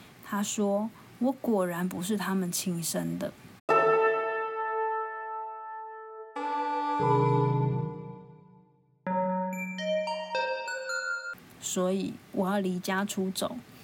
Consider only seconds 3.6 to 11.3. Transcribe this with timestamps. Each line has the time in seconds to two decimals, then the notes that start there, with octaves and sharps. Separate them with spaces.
3.69 A4 E5
6.36 D4 B4 G#5 D6
6.99 C3 D#3 F#3 G#4 A#4 B5
9.07 F#3
9.53 D7
9.78 D#5
10.07 A#5
10.35 C5
10.68 F#6
10.89 F6